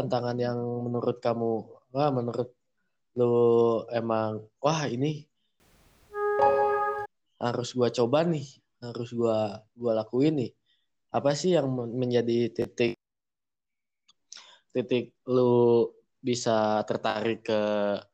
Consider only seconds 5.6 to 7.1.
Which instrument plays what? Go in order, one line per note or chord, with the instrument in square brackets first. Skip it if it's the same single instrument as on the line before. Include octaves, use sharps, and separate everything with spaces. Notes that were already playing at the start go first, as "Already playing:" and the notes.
[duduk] G#4
[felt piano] C#5 G#5